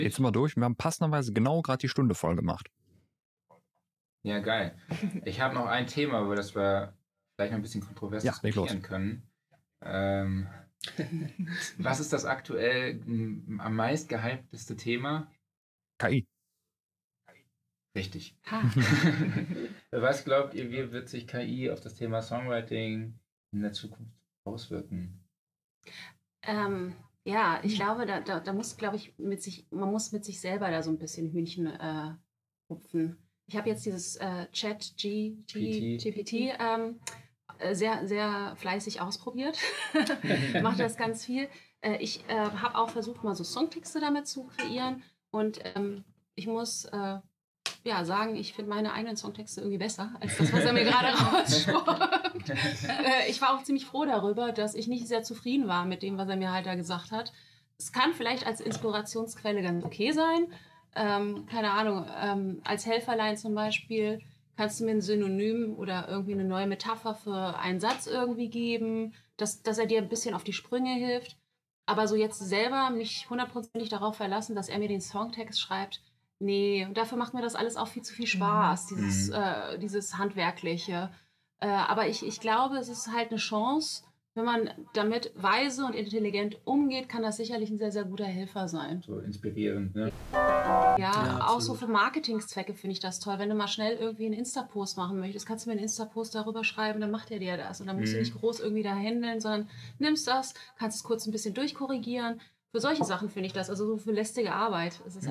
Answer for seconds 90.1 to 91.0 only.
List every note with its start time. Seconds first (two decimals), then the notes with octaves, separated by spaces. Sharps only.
90.33 C4 D5 F#5 B5
90.48 C5 C#5 D#5 F#5
90.65 E3 F#3
90.82 F#3